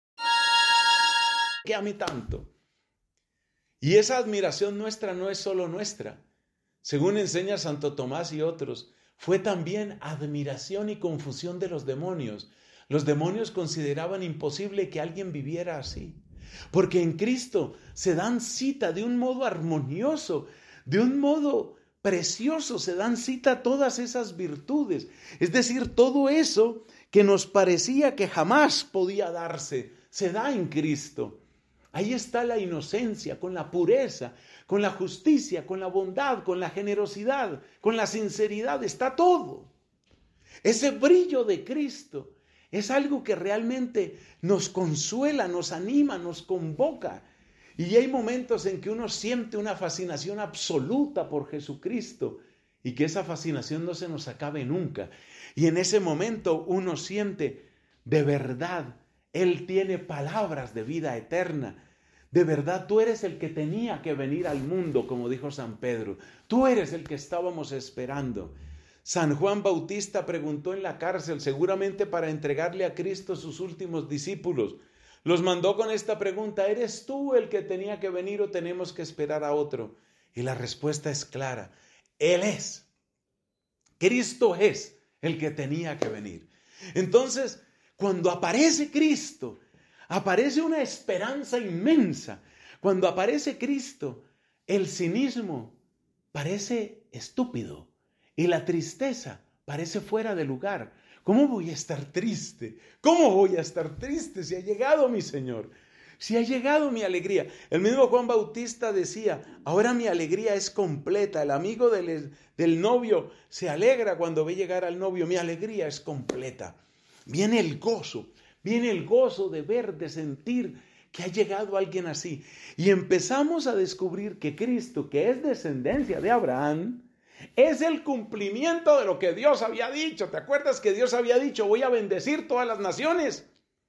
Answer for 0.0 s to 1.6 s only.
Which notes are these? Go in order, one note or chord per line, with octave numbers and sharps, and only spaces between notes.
A#5 F6 G#6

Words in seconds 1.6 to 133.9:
que ame tanto? Y esa admiración nuestra no es solo nuestra. Según enseña Santo Tomás y otros, fue también admiración y confusión de los demonios. Los demonios consideraban imposible que alguien viviera así. Porque en Cristo se dan cita de un modo armonioso, de un modo precioso, se dan cita todas esas virtudes. Es decir, todo eso que nos parecía que jamás podía darse, se da en Cristo. Ahí está la inocencia, con la pureza, con la justicia, con la bondad, con la generosidad, con la sinceridad, está todo. Ese brillo de Cristo es algo que realmente nos consuela, nos anima, nos convoca. Y hay momentos en que uno siente una fascinación absoluta por Jesucristo y que esa fascinación no se nos acabe nunca. Y en ese momento uno siente, de verdad, Él tiene palabras de vida eterna. De verdad, tú eres el que tenía que venir al mundo, como dijo San Pedro. Tú eres el que estábamos esperando. San Juan Bautista preguntó en la cárcel, seguramente para entregarle a Cristo sus últimos discípulos. Los mandó con esta pregunta, ¿eres tú el que tenía que venir o tenemos que esperar a otro? Y la respuesta es clara, Él es. Cristo es el que tenía que venir. Entonces, cuando aparece Cristo, aparece una esperanza inmensa. Cuando aparece Cristo, el cinismo parece estúpido y la tristeza parece fuera de lugar. ¿Cómo voy a estar triste? ¿Cómo voy a estar triste si ha llegado mi Señor? Si ha llegado mi alegría. El mismo Juan Bautista decía, ahora mi alegría es completa. El amigo del, del novio se alegra cuando ve llegar al novio. Mi alegría es completa. Viene el gozo, viene el gozo de ver, de sentir que ha llegado alguien así. Y empezamos a descubrir que Cristo, que es descendencia de Abraham, es el cumplimiento de lo que Dios había dicho. ¿Te acuerdas que Dios había dicho, voy a bendecir todas las naciones?